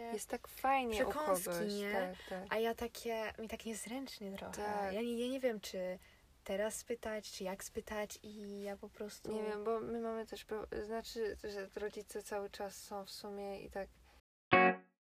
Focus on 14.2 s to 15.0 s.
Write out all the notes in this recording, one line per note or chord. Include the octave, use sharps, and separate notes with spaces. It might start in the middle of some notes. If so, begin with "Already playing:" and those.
F#3 A#3 C#4 F#4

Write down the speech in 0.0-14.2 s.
Jest tak fajnie u Przekąski, kogoś. nie? Tak, tak. A ja takie, mi tak niezręcznie trochę. Tak. Ja, nie, ja nie wiem, czy teraz spytać, czy jak spytać i ja po prostu... Nie wiem, bo my mamy też, znaczy, że rodzice cały czas są w sumie i tak,